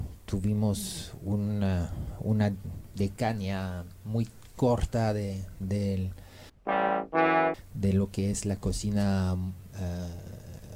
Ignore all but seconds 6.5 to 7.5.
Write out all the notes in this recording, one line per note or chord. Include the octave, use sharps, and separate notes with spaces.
A1 G3
F#2 E3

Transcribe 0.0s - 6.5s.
tuvimos una, una decaña muy corta de, de,